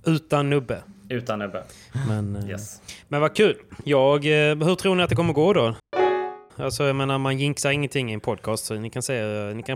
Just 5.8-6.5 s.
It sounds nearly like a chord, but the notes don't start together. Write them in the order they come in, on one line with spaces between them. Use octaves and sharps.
D5 F#4 G#4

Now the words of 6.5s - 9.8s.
Alltså, jag menar, man jinxar ingenting i en podcast, så ni kan, säga, ni kan